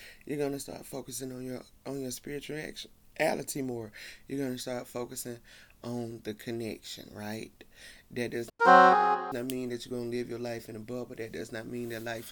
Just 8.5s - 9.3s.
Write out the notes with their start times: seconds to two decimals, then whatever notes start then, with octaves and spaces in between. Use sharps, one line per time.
8.60 A#4
8.66 F#3 C4 F#4 C5
8.91 G#4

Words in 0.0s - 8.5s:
You're gonna start focusing on your on your spiritual action reality more. You're gonna start focusing on the connection, right? That does